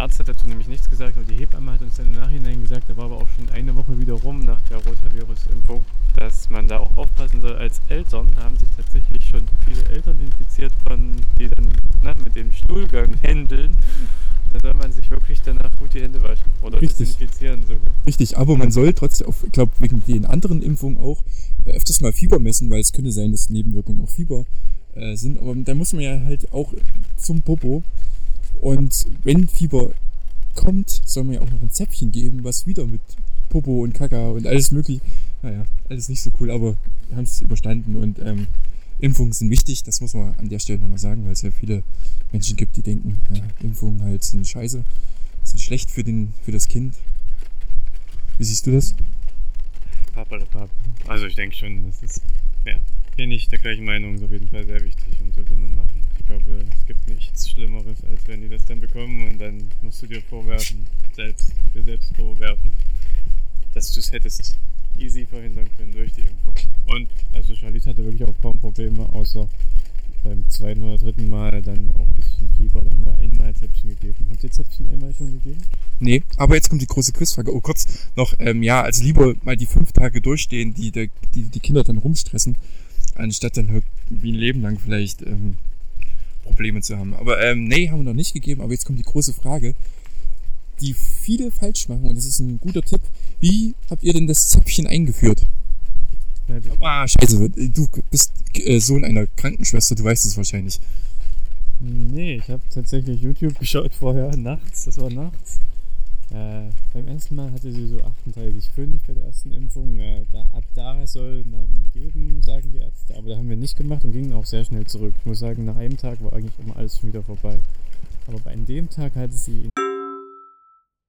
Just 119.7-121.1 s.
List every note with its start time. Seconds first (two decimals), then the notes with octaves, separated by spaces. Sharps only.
119.77 C#4 G4 E6